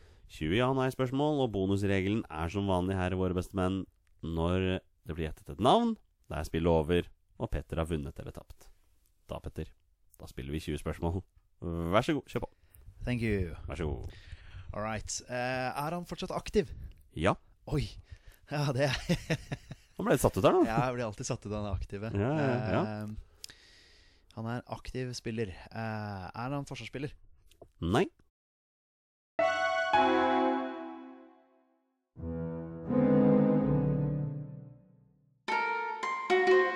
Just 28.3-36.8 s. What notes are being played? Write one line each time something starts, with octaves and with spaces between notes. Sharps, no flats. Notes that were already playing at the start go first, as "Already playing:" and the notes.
E5 F#5 C#6 F#6
C4 E4 F#4 G#5
E2
D3 D#3 G#3 B3 C4
B1 D3
A4 A#4
C6
F#4
F#4 C5